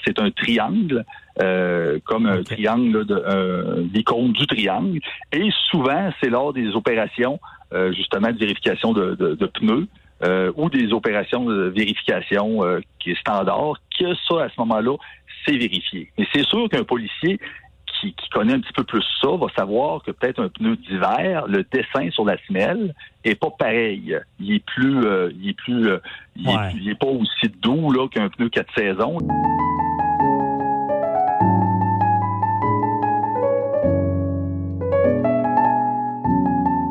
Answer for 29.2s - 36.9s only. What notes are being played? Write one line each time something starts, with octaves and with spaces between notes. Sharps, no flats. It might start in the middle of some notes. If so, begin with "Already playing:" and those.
Already playing: E2 D3 A3
G#5
A5
B5
A5
G#5
C#3 G#3 C#4 A5
G#5
G#5
D5
E5
F#5
G#5
G#2 F#3 C#4 E4 A5
G#5
A5
A5
G#5
B5
A5
A2 G#3 D4 B5
A5
G#5
A5
B4
C#5
C#5
D5
F#2 C#3 E3 C#5
B4
C#5
B2 G#3 D4 D5
E5
G#5
A5
G#5
E2 C#3 F#3 C#4 A5
G#5
A5